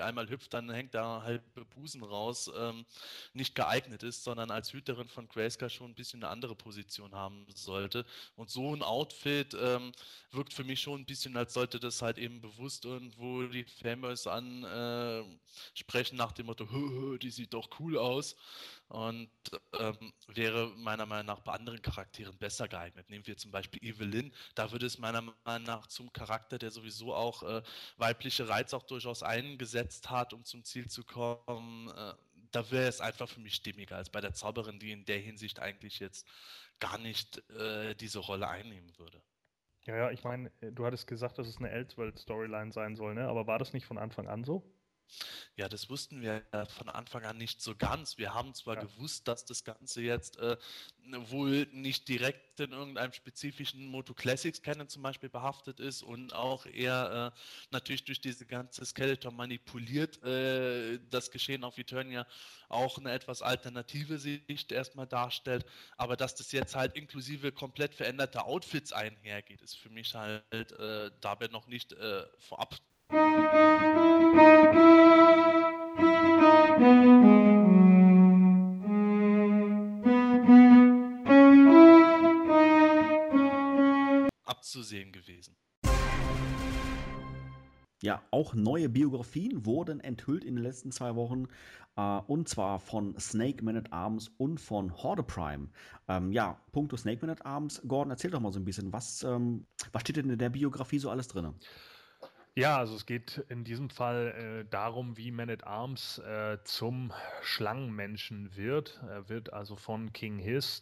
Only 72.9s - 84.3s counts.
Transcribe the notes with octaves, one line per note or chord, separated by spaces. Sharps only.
D#4
D#4
E4
D#4
E4
E4
D#4
B3
G#3
F#3
G#3
B3
B3
C#4
E4
D#4
C#4
C#4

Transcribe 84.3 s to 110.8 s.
abzusehen gewesen. Ja, auch neue Biografien wurden enthüllt in den letzten zwei Wochen. Äh, und zwar von Snake Man at Arms und von Horde Prime. Ähm, ja, punkto Snake Man at Arms. Gordon, erzähl doch mal so ein bisschen, was, ähm, was steht denn in der Biografie so alles drin? Ja, also es geht in diesem Fall äh, darum, wie Man at Arms äh, zum Schlangenmenschen wird. Er wird also von King Hiss